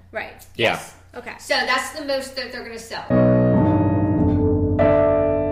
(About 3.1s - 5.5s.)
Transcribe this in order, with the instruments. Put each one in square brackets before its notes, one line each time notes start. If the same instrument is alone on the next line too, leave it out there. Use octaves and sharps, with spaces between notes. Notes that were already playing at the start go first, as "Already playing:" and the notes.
Already playing: [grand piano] B1 B2 C#5 D#5
A1 G2 D#3
G1 F2 D3
D3 D5 E5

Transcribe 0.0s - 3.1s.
Right. Yeah. Okay. So that's the most that they're going to sell.